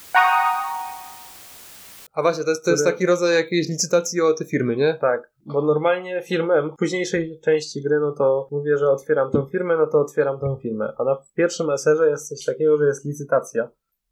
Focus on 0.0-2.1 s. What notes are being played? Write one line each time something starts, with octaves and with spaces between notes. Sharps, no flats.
F#5 G5 A#5 C#6 D#6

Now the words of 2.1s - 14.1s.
A właśnie, to jest, to jest Które- taki rodzaj jakiejś licytacji o te firmy, nie? Tak, bo normalnie firmę, w późniejszej części gry, no to mówię, że otwieram tą firmę, no to otwieram tą firmę. A na pierwszym SR-ze jest coś takiego, że jest licytacja.